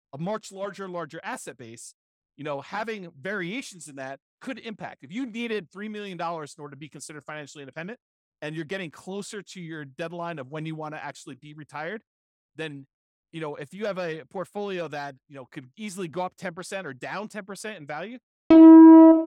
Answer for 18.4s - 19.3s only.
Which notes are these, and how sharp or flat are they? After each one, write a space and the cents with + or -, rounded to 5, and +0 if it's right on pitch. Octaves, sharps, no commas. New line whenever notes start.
E4 -35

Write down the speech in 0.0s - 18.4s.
a much larger, larger asset base, you know, having variations in that could impact. If you needed $3 million in order to be considered financially independent and you're getting closer to your deadline of when you want to actually be retired, then, you know, if you have a portfolio that, you know, could easily go up 10% or down 10% in value,